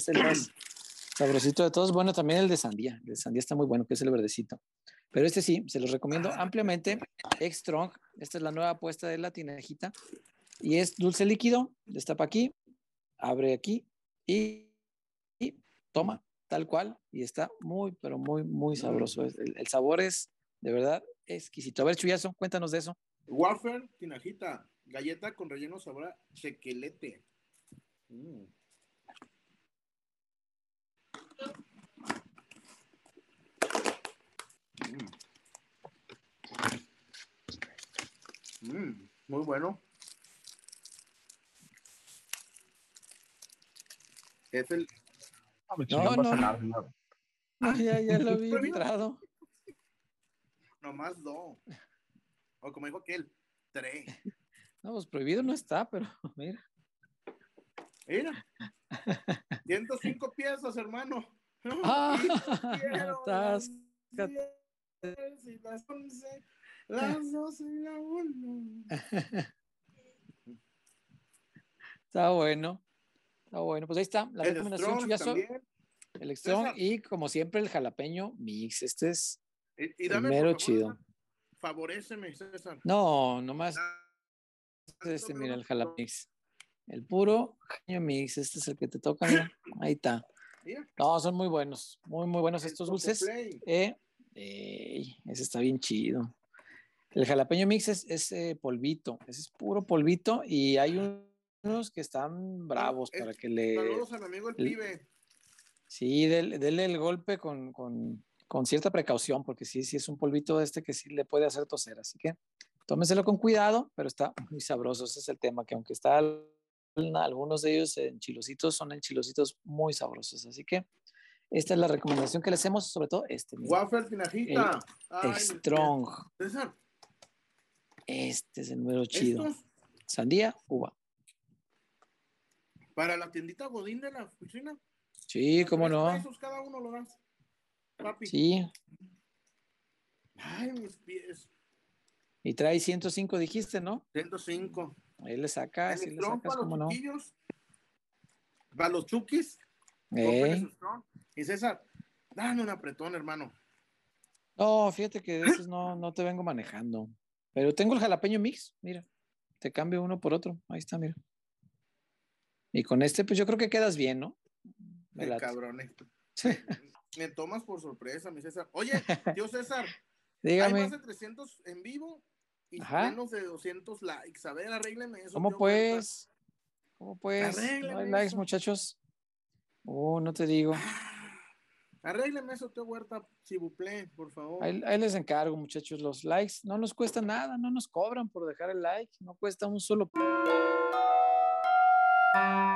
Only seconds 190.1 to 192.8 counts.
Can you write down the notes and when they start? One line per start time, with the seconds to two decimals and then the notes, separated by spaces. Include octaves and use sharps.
190.16 E4 F4 C#5
190.46 B4 D#5 A5
190.92 F#5 D#6
191.09 E5
191.64 F5 F#5
192.34 G3 A6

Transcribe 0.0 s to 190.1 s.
es el más sabrosito de todos. Bueno, también el de sandía. El de sandía está muy bueno, que es el verdecito. Pero este sí, se los recomiendo ampliamente. X Strong. Esta es la nueva apuesta de la tinajita. Y es dulce líquido. Destapa aquí, abre aquí y, y toma, tal cual. Y está muy, pero muy, muy sabroso. El sabor es de verdad exquisito. A ver, Chuyazo, cuéntanos de eso. Wafer, tinajita, galleta con relleno sabor a chequelete. Mm. Mm. Mm, muy bueno. Es el Ah, No, no. señor. ya, ya lo vi entrado. nomás dos. O como dijo aquel, tres. No, pues prohibido no está, pero mira. Mira. 105 piezas, hermano. Ah, Quiero estás- las 10 y las 11, las 12 y la 1. Está bueno. Está bueno. Pues ahí está. La El recomendación Strong Chuyazo, también. el Strong César. y como siempre el jalapeño mix. Este es. Y, y dame, mero favor, chido. César, Favoréceme, César. No, nomás Ah, este, mira, el jalapix. El puro jalapeño mix. Este es el que te toca. mira. Ahí está. No, son muy buenos. Muy, muy buenos estos dulces. Eh, ey, ese está bien chido. El jalapeño mix es, es, eh, polvito, ese es puro polvito y hay un- unos que están bravos Es- para que le... Saludos a mi amigo el el- pibe. Sí, del- denle el golpe con, con- con cierta precaución, porque sí, sí es un polvito este que sí le puede hacer toser, así que tómenselo con cuidado, pero está muy sabroso, ese es el tema, que aunque está algunos de ellos en chilositos, son en chilositos muy sabrosos, así que esta es la recomendación que le hacemos, sobre todo este. mira, Waffle tinajita. Ay, Strong. César, Este es el número chido. estos Sandía, uva. para la tiendita Godín de la oficina. Sí, cómo no. pesos cada uno lo das. Papi. Sí, Ay, mis pies. y trae 105, dijiste, ¿no? 105. Ahí le sacas, sí le sacas, para los cómo no. chiquillos. Para los chukis. Eh. Y César, dame un apretón, hermano. No, fíjate que de esos no, no te vengo manejando. Pero tengo el jalapeño mix, mira. Te cambio uno por otro. Ahí está, mira. Y con este, pues yo creo que quedas bien, ¿no? Me El late. cabrón. este. Me tomas por sorpresa, mi César. Oye, tío César, hay Dígame, más de 300 en vivo y Ajá. menos de 200 likes. A ver, arrégleme eso. ¿cómo pues? ¿Cómo pues? Arréglame No hay likes, eso. muchachos. Oh, no te digo. Huerta. Arrégleme eso, tío Huerta, si buple, por favor. Ahí, ahí les encargo, muchachos, los likes. No nos cuesta nada, no nos cobran por dejar el like, no cuesta un solo